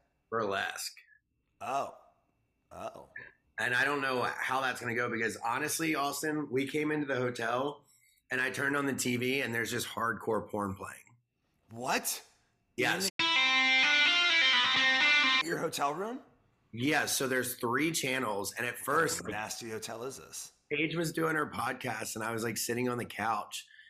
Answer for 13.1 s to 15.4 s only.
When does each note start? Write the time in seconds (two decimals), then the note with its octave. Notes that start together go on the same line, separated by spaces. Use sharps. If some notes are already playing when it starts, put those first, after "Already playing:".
13.20 E4
13.36 C4
13.83 D4
14.06 F4
14.30 E4
14.41 C4
14.53 B3
14.64 C4
14.77 C4
15.00 D4
15.23 C4